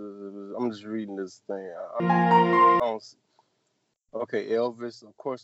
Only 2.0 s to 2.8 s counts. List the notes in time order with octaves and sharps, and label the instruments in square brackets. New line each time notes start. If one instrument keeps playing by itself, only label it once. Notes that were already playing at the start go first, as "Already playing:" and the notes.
Already playing: [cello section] F3 A#3 F4 A#4
[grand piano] G#5
A#5
C6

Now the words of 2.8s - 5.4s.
don't. s- Okay, Elvis. Of course,